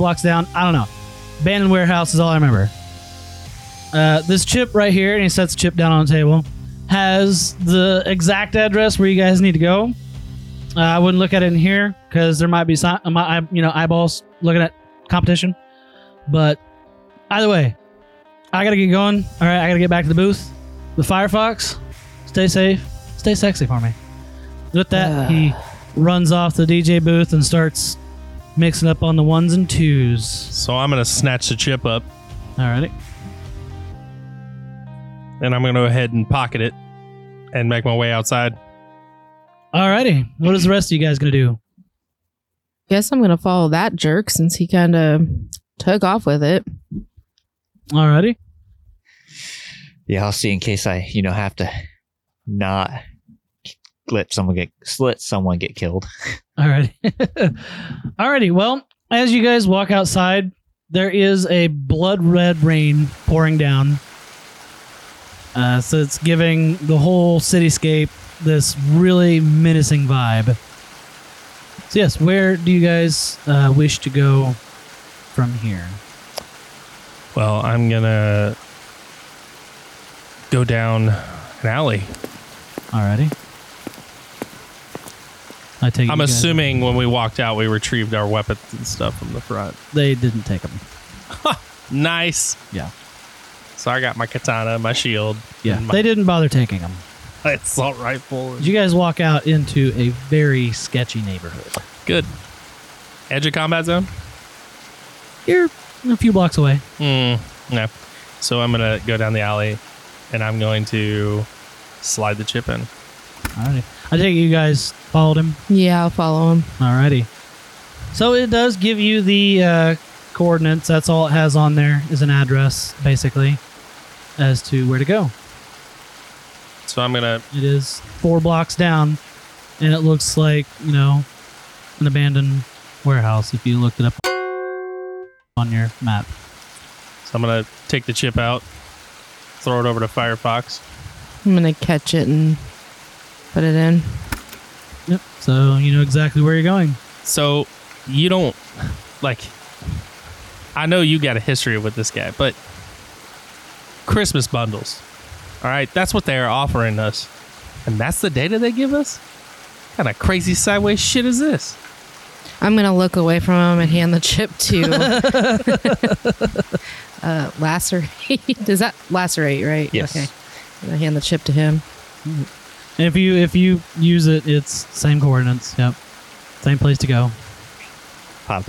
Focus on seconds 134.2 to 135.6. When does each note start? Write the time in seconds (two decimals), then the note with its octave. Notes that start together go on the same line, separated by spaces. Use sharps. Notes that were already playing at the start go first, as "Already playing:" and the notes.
134.24 F#4 C5 F#6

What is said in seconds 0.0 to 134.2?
blocks down. I don't know. Abandoned warehouse is all I remember. Uh, this chip right here, and he sets the chip down on the table, has the exact address where you guys need to go. Uh, I wouldn't look at it in here because there might be some, you know, eyeballs looking at competition. But either way, I gotta get going. All right, I gotta get back to the booth. The Firefox, stay safe, stay sexy for me. With that, he runs off the DJ booth and starts mixing up on the ones and twos. So I'm gonna snatch the chip up Alrighty. and I'm gonna go ahead and pocket it and make my way outside. Alrighty. What is the rest of you guys gonna do? Guess I'm gonna follow that jerk since he kind of took off with it. Alrighty. Yeah, I'll see in case I, you know, have to not let someone get let someone get killed. Alrighty. Alrighty. Well, as you guys walk outside, there is a blood red rain pouring down. Uh, so it's giving the whole cityscape this really menacing vibe. So yes, where do you guys uh, wish to go from here? Well, I'm gonna go down an alley. Alrighty. I take. it I'm you guys- assuming when we walked out, we retrieved our weapons and stuff from the front. they didn't take them. Nice. Yeah. So I got my katana, my shield, Yeah, and my they didn't bother taking them. assault rifle. You guys walk out into a very sketchy neighborhood. Good. Edge of combat zone. You're a few blocks away. Hmm. No. So I'm gonna go down the alley, and I'm going to slide the chip in. Alrighty. I think you guys followed him. Yeah, I'll follow him. Alrighty. So it does give you the uh, coordinates. That's all it has on there is an address, basically, as to where to go. So I'm gonna It is four blocks down, and it looks like you know an abandoned warehouse if you looked it up